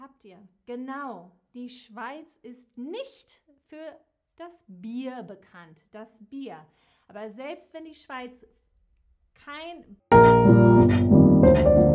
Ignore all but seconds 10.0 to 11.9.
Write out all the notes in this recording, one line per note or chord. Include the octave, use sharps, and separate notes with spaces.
A#1 A#4
A#2 G3
G1
F2 D#3 G3 A#3
D2 C5
D5
D3 F3 A#3